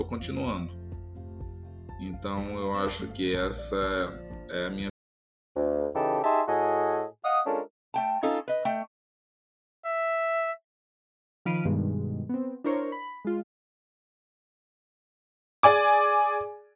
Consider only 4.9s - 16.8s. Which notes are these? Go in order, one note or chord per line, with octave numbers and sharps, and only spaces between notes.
D2
C#3 E3 D#4 G4 A4 A5
D#4 G4 G#4 E5 A5 C6
A2 F#4 G#4 A4 D#5 G#5
D#5 F5 F#5 D#6
G#3 C#4 D4 F4 A4 A#4
A3 G5 A5
C#4 D#4 F4 A4
B4 D#5
A3 G5
E5
D#3 F3 F5 B5 D7 D#7
G2 B2 D#3 G#3
B3 C4
D4 E4 A#4 C5 C#5
B5
G#3 F4
G#4 D5 G#5 D6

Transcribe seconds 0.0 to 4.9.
continuando. Então eu acho que essa é a minha